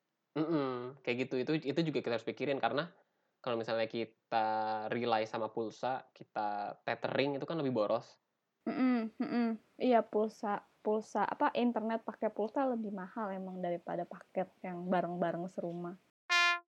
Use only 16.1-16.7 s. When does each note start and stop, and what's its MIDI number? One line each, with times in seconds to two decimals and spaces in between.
16.30 16.55 65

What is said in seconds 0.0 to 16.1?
Mm-mm, kayak gitu itu itu juga kita harus pikirin karena kalau misalnya kita rely sama pulsa kita tethering itu kan lebih boros Mm-mm, mm-mm. Iya pulsa pulsa apa internet pakai pulsa lebih mahal emang daripada paket yang bareng-bareng serumah.